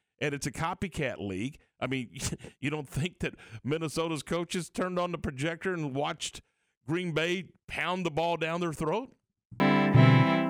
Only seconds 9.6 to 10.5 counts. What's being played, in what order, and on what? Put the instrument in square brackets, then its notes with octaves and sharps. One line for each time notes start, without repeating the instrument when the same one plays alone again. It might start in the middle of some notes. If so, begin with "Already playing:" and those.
Already playing: [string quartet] D3 G3 C4 E4
[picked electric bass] B2 D3 [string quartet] E3 G3 C4 E4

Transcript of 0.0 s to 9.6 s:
And it's a copycat league. I mean, you don't think that Minnesota's coaches turned on the projector and watched Green Bay pound the ball down their throat?